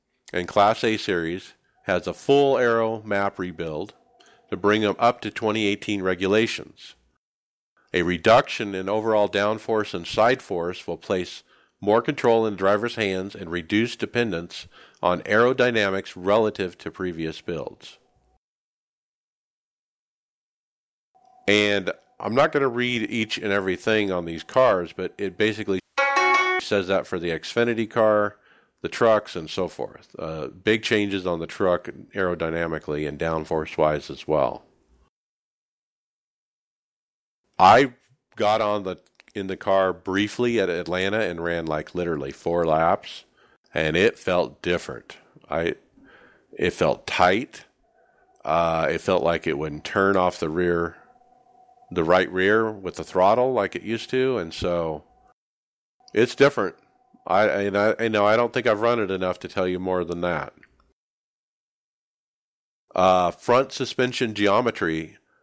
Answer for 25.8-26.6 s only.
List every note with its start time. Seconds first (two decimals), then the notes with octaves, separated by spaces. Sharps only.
25.98 C#4
26.16 F#4
26.34 F#4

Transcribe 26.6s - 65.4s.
says that for the Xfinity car, the trucks, and so forth. Uh, big changes on the truck aerodynamically and downforce wise as well. I got on the in the car briefly at Atlanta and ran like literally four laps, and it felt different. I it felt tight. Uh, it felt like it wouldn't turn off the rear the right rear with the throttle like it used to, and so it's different. I and I, know I don't think I've run it enough to tell you more than that. Uh, front suspension geometry